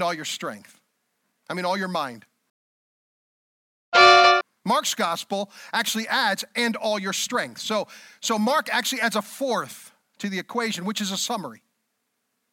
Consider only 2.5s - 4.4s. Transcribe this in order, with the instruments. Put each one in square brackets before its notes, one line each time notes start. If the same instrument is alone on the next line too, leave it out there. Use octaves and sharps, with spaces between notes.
[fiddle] F#4 D5 [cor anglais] F5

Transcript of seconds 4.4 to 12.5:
Mark's gospel actually adds, and all your strength. So, so Mark actually adds a fourth to the equation, which is a summary.